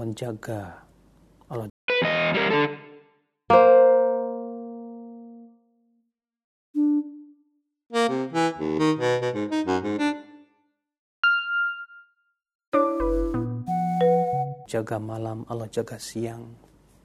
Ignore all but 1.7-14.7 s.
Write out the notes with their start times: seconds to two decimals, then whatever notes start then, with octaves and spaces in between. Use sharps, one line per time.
1.90 B4
2.02 E2 D#5
2.34 G3 A#4
2.50 D3 A4
3.50 A#3 C5
6.75 D4
7.92 A#3
8.09 C3
8.33 E3
8.57 D#2
8.78 D#3
8.99 B2
9.21 B2
9.34 G#2
9.51 D#4
9.66 F#2
9.83 G#2
9.98 D4
11.24 F6
12.73 D4 E4 C#5 D6
13.00 F#1 B4
13.34 A#2 B3
13.68 F3 F#5
14.01 B4
14.33 C#3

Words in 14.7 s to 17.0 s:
jaga malam, Allah jaga siang.